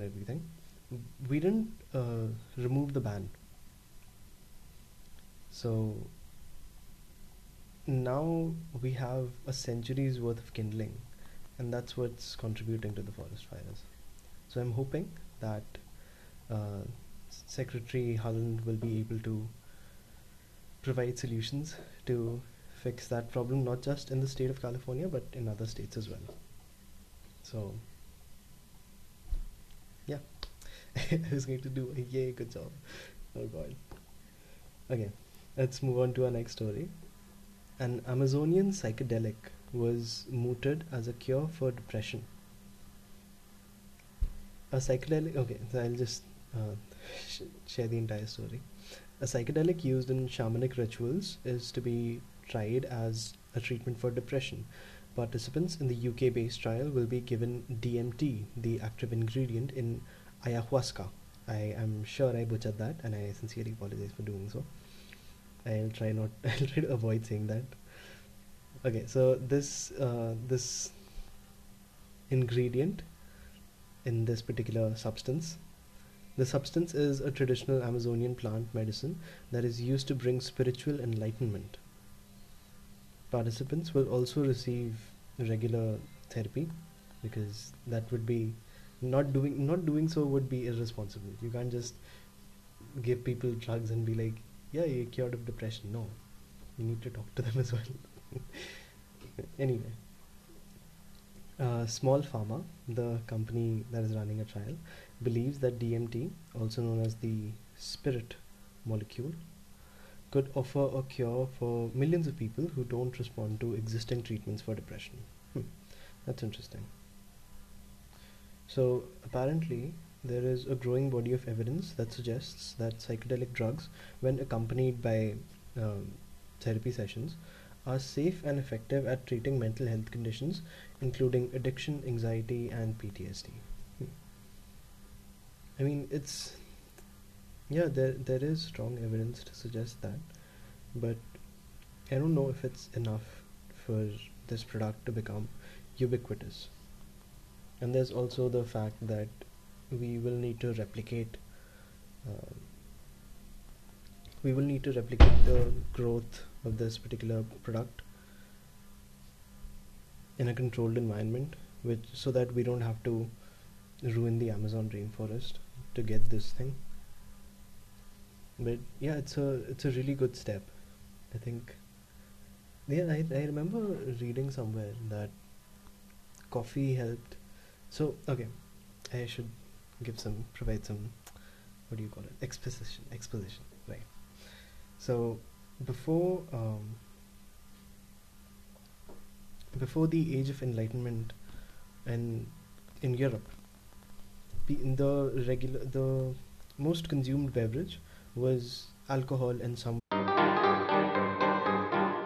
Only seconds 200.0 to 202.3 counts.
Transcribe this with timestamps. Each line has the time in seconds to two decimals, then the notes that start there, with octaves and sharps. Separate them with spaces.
200.11 G2 D#4
200.28 G4
200.37 D#3 G3 D4 F4
200.57 G#4
200.64 G2 G4
200.89 D#3 G3 D4
201.15 G2 C5
201.41 D#3 G3 D4 C5
201.66 G2 G#4
201.92 D#3 G3 D4 F4